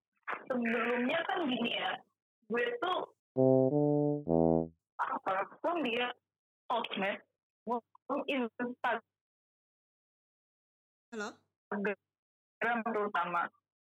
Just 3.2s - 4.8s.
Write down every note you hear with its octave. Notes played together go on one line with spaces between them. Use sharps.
C3
D3
E2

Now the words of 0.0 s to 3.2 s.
Sebelumnya kan gini ya gue tuh